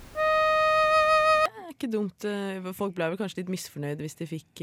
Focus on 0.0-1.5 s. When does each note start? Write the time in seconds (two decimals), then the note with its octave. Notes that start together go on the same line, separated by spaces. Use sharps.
0.17 D#5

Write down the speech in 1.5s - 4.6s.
er ikke dumt. Eh, Folk ble vel kanskje litt misfornøyde hvis de fikk